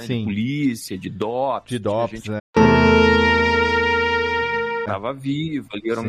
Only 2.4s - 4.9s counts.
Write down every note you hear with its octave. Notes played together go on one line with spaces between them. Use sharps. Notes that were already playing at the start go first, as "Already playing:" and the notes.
E2 C3 A3 A4 A#4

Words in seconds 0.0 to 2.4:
Sim. De polícia, de DOPS, De DOPS, a gente né?